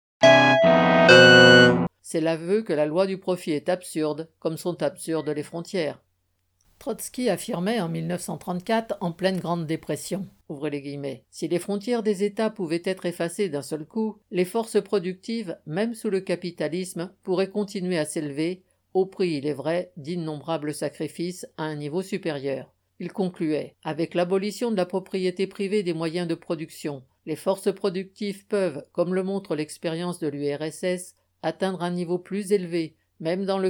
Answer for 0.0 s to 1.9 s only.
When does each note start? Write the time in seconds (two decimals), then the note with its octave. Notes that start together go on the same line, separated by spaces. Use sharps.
0.23 C3 D4 E5 G#5
0.64 F2 B3 D#4
1.09 B2 C5 F#6